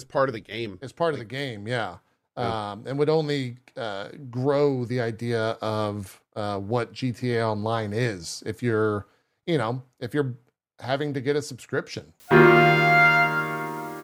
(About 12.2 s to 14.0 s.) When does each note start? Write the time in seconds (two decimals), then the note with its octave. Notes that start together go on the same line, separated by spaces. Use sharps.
12.31 D#3 G3 A#3 F4 F5